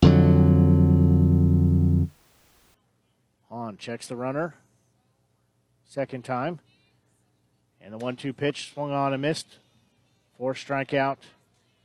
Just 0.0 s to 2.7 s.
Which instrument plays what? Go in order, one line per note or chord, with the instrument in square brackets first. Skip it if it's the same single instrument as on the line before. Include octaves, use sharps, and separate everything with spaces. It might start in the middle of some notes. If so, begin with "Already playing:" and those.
[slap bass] F2 D3 F#3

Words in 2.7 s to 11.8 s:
Hahn checks the runner. Second time. And the one two pitch swung on and missed. Four strikeout.